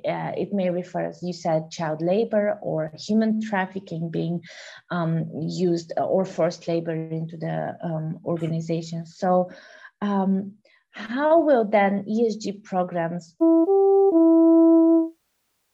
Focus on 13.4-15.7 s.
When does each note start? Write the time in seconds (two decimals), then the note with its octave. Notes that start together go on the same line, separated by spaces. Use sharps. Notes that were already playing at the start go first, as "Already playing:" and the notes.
Already playing: E4
13.67 G4
14.12 E4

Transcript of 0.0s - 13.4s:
uh, it may refer, as you said, child labor or human trafficking being um, used uh, or forced labor into the um, organization. So, um, how will then ESG programs